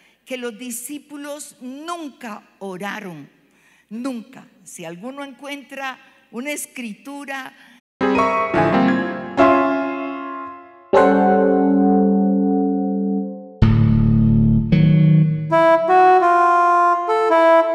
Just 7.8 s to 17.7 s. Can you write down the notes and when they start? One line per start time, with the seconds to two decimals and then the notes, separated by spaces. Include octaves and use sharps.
8.01 G3 C4 G#4
8.15 A#4 E5 C#6 D#7
8.54 A1 D3 F3 E4 G#5
8.72 G3 A#3 C4 F4
8.88 G#6
9.37 C#4 F4 E5 G#5 C6
10.93 G3 C#4 A4 C5 F#5
13.62 D1 A2
14.72 D#3 F#3
15.51 E4
15.89 F#4
16.21 F4
17.08 A4
17.30 E4